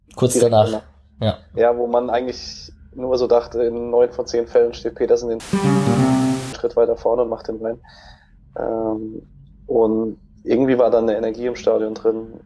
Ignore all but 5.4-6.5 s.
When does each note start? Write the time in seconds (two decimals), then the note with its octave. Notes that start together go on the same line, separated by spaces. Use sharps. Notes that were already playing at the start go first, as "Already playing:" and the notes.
5.53 G3
5.64 C#3
5.75 G3
5.86 A#2
5.97 C3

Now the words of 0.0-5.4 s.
Kurz danach. Ja. Ja, wo man eigentlich nur so dachte, in neun von zehn Fällen steht Petersen den